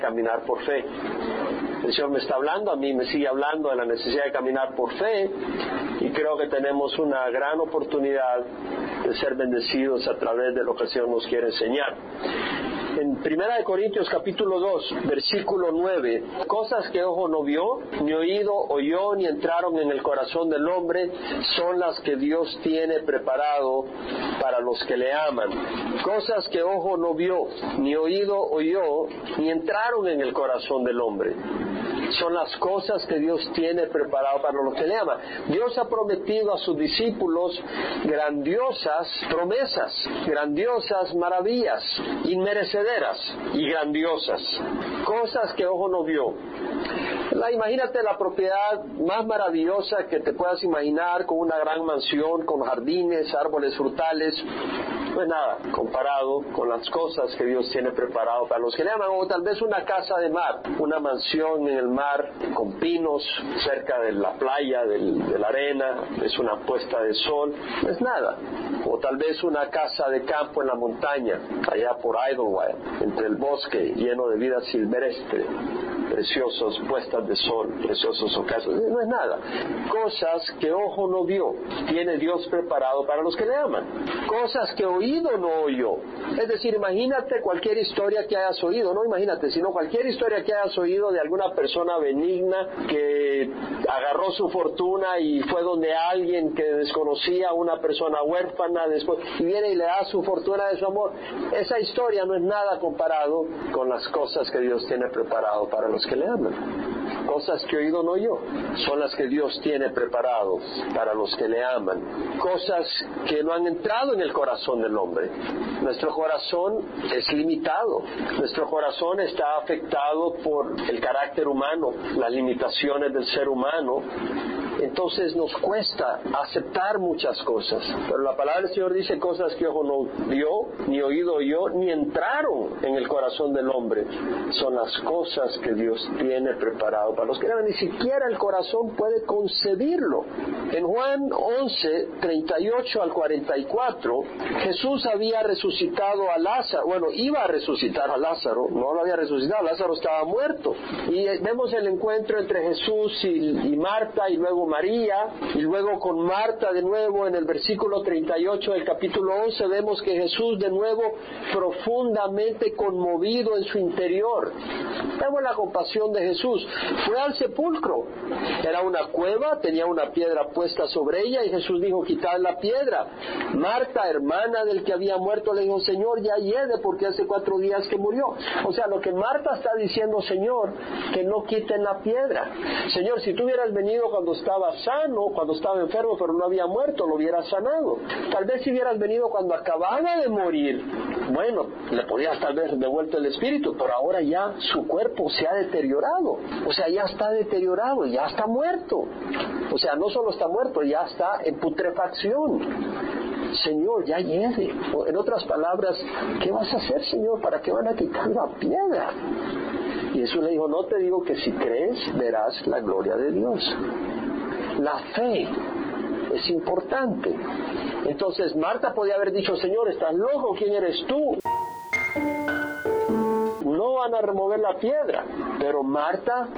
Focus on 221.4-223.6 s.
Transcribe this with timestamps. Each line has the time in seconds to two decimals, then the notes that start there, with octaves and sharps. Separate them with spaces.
221.45 A#5
221.93 C7
222.16 D4
222.48 F#6
222.85 A4
223.09 A3